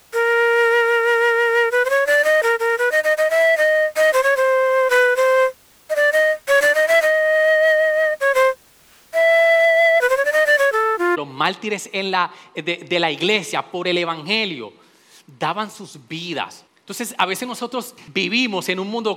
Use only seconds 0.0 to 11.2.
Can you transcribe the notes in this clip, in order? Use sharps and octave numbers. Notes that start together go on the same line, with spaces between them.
A#4
B4
C5
C#5
D5
D#5
A#4
A#4
B4
D#5
D#5
D#5
E5
D#5
D#5
C5
C#5
C5
B4
C5
D#5
D5
D#5
C#5
D5
D#5
E5
D#5
C#5
C5
E5
B4
C5
C#5
D5
D#5
D5
C#5
A4
F4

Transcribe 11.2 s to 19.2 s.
los mártires en la, de, la iglesia por el Evangelio, daban sus vidas. Entonces, a veces nosotros vivimos en un mundo,